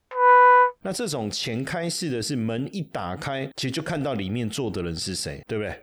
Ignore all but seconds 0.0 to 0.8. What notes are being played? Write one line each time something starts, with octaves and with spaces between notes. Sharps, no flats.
B4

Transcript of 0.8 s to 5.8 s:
那这种前开式的是门一打开，其实就看到里面坐的人是谁，对不对？